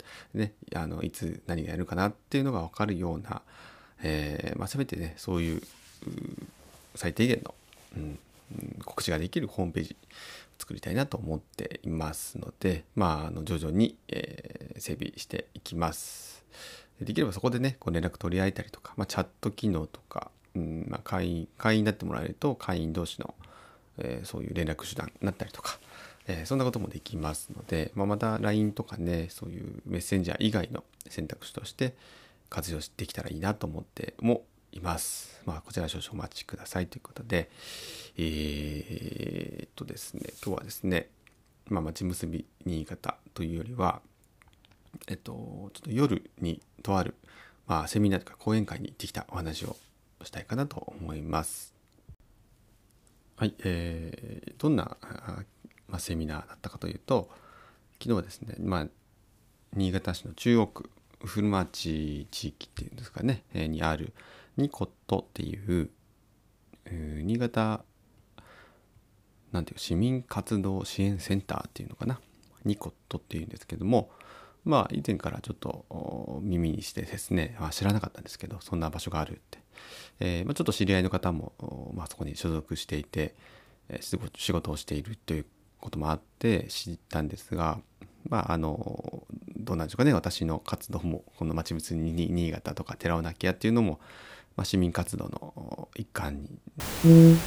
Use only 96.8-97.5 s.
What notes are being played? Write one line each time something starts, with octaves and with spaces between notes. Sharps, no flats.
E3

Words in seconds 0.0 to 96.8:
ねあのいつ何がやるかなっていうのがわかるような、えまあ、せめてねそういう最低限の、うん、告知ができるホームページ作りたいなと思っていますので、まあ、あの徐々に、えー、整備していきます。できればそこでね、こう連絡取り合えたりとか、まあ、チャット機能とか、うんまあ、会員、会員になってもらえると会員同士の、えー、そういう連絡手段になったりとか、えー、そんなこともできますので、まあ、また LINE とかね、そういうメッセンジャー以外の選択肢として 活用できたらいいなと思ってもいます。まあ、こちら少々お待ちくださいということで、えー、っとですね、今日はですね、まあ、町結び新潟というよりは、えっと、ちょっと夜にとある、まあ、セミナーとか講演会に行ってきたお話をしたいかなと思います。はい、えー、どんな、まあ、セミナーだったかというと、昨日はですね、まあ、新潟市の中央区、古町地域っていうんですかね、えー、にあるニコットっていう、えー、新潟なんていう市民活動支援センターっていうのかなニコットっていうんですけども、まあ以前からちょっと耳にしてですね、あ、知らなかったんですけどそんな場所があるって、えーまあ、ちょっと知り合いの方も、まあ、そこに所属していて、えー、仕事をしているということもあって知ったんですがまああのどうなんでしょうかね私の活動もこの町別に新潟とか寺尾泣き屋っていうのも、まあ、市民活動の一環に、